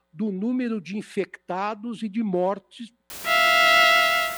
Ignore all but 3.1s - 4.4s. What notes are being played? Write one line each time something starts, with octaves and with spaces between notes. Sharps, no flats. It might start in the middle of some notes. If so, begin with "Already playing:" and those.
E5 F5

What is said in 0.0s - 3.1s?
do número de infectados e de mortes